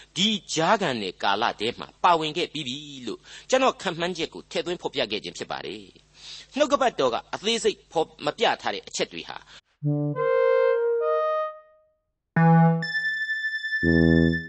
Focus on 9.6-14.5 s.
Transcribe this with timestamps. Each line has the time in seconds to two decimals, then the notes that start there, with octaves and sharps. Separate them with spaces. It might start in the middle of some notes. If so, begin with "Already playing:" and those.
9.82 D3
10.16 A#4 C5
11.02 D#5
12.36 E3
12.82 A6
13.84 E2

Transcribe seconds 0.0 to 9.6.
ဒီဂျားကန်နဲ့ကာလတည်းမှာပါဝင်ခဲ့ပြီးပြီလို့ကျွန်တော်ခံမှန်းချက်ကိုထည့်သွင်းဖော်ပြခဲ့ခြင်းဖြစ်ပါတယ်နှုတ်ကပတ်တော်ကအသေးစိတ်ဖော်မပြထားတဲ့အချက်တွေဟာ